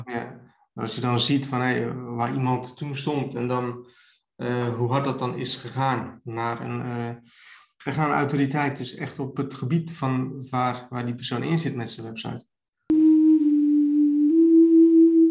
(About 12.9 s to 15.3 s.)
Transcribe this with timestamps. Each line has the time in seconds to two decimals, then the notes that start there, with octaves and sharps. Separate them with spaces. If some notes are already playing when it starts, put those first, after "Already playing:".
Already playing: D#4
13.39 D4
14.30 E4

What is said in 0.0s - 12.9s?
ja. Als je dan ziet van, hey, waar iemand toen stond en dan uh, hoe hard dat dan is gegaan naar een, uh, echt naar een autoriteit. Dus echt op het gebied van waar, waar die persoon in zit met zijn website.